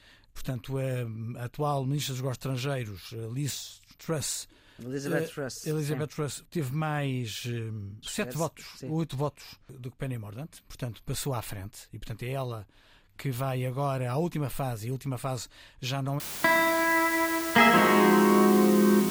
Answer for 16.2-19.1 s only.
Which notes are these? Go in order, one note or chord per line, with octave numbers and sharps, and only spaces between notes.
E4
A#3 G#4 E5
F3 G#3 C4 D#4 F#4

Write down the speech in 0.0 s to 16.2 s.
Portanto, a, atual Ministra dos Negócios Estrangeiros, Liz Truss, Elizabeth eh, Truss. Elizabeth Truss teve mais um, sete votos, sim. oito votos do que Penny Mordaunt, portanto passou à frente e portanto é ela que vai agora à última fase, e a última fase já não